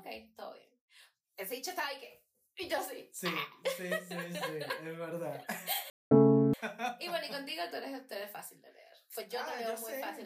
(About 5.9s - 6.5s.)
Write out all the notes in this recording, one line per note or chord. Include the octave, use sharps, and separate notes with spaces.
C#3 A3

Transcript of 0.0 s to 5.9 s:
ok, todo bien. Ese dicho está ahí que. Y yo sí. Sí, sí, sí, sí, es verdad.